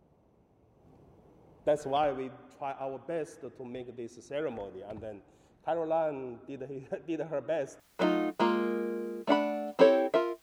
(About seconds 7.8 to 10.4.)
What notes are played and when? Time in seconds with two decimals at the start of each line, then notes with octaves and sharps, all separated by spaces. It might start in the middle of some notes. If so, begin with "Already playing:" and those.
7.99 F#3 A3 D4 D#4 F4
8.39 G#3 A#3 F4
9.27 A3 D4 F#5 B5
9.79 C4 E4 G4 A4 C#5
10.14 F4 A#4 E5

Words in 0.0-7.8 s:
That's why we try our best to make this ceremony. And then Caroline did, did her best.